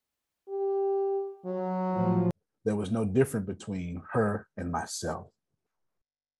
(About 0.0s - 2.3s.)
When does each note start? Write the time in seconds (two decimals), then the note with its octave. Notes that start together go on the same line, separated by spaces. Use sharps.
0.49 G4
1.46 F#3
1.93 A2 F3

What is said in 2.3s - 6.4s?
there was no difference between her and myself.